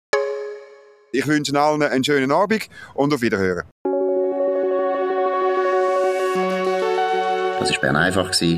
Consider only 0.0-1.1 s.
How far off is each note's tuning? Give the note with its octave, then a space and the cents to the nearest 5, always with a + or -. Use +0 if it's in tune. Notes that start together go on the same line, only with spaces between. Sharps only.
G#4 +5 C#5 +0 C6 -5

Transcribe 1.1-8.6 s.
Ich wünsche allen einen schönen Abend und auf Wiederhören. Das war Bern einfach,